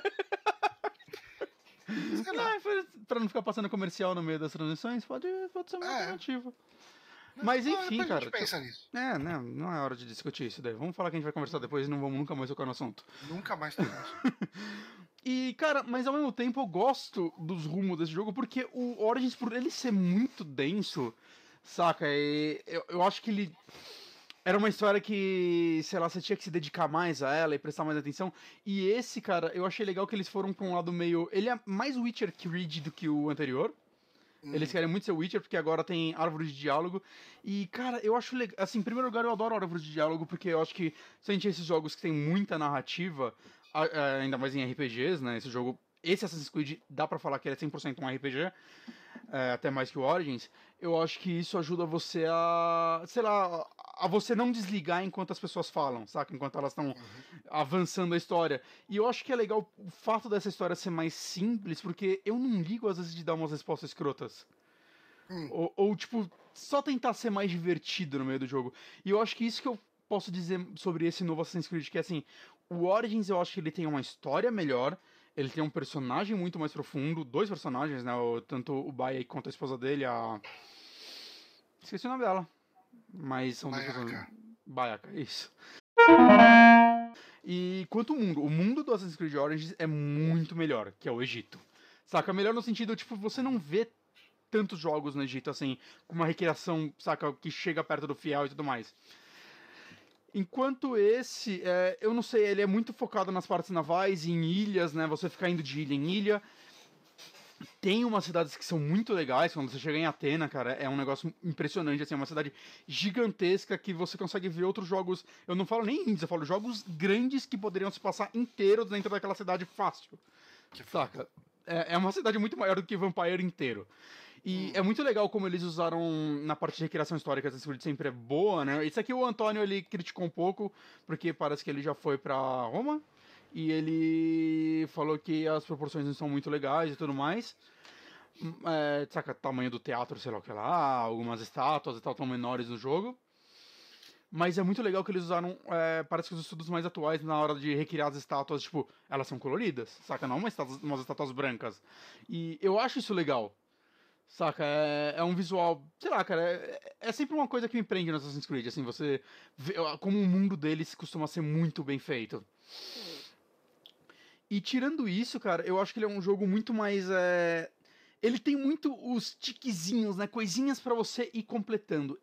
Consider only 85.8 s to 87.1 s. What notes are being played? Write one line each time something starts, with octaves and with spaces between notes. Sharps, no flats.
A#4
E4
B3
G#3
A#3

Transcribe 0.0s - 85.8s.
Sei lá. Não, foi pra não ficar passando comercial no meio das transições, pode, pode ser uma É. alternativa. Mas enfim, depois a cara. gente pensa nisso. É, não, não é hora de discutir isso daí. Vamos falar que a gente vai conversar depois e não vamos nunca mais tocar no assunto. Nunca mais temos. E, cara, mas ao mesmo tempo eu gosto dos rumos desse jogo porque o Origins, por ele ser muito denso, saca? E eu, eu acho que ele. Era uma história que, sei lá, você tinha que se dedicar mais a ela e prestar mais atenção. E esse, cara, eu achei legal que eles foram pra um lado meio. Ele é mais Witcher Creed do que o anterior. Eles querem muito ser Witcher porque agora tem árvore de diálogo. E, cara, eu acho legal. Assim, em primeiro lugar, eu adoro árvore de diálogo porque eu acho que se a gente esses jogos que tem muita narrativa, a- ainda mais em RPGs, né? Esse jogo. Esse Assassin's Creed dá pra falar que ele é 100% um RPG, é, até mais que o Origins. Eu acho que isso ajuda você a. sei lá, a você não desligar enquanto as pessoas falam, saca? Enquanto elas estão avançando a história. E eu acho que é legal o fato dessa história ser mais simples, porque eu não ligo às vezes de dar umas respostas escrotas. Ou, ou, tipo, só tentar ser mais divertido no meio do jogo. E eu acho que isso que eu posso dizer sobre esse novo Assassin's Creed, que é assim, o Origins eu acho que ele tem uma história melhor, ele tem um personagem muito mais profundo, dois personagens, né? o- tanto o Baia quanto a esposa dele, a. Esqueci o nome dela. Mas são duas Bayaka. pessoas. Bayaka, isso.